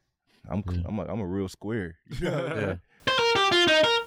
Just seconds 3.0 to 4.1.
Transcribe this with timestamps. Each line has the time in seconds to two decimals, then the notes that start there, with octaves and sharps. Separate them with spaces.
3.08 C5
3.19 A#4
3.36 G4
3.52 F4
3.68 D#4
3.84 A#4